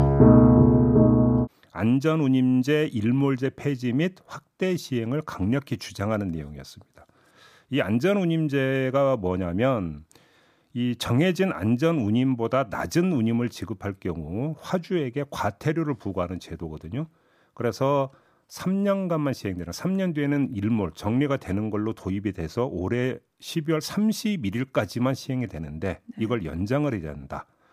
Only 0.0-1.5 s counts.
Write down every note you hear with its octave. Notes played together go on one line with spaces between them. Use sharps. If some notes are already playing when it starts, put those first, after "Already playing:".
Already playing: C#2
B2 A3 D#4
C#2
B2 A3 D#4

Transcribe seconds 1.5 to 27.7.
안전운임제 일몰제 폐지 및 확대 시행을 강력히 주장하는 내용이었습니다. 이 안전운임제가 뭐냐면 이 정해진 안전 운임보다 낮은 운임을 지급할 경우 화주에게 과태료를 부과하는 제도거든요. 그래서 3년간만 시행되는 3년 뒤에는 일몰 정리가 되는 걸로 도입이 돼서 올해 12월 31일까지만 시행이 되는데 이걸 연장을 해야 한다.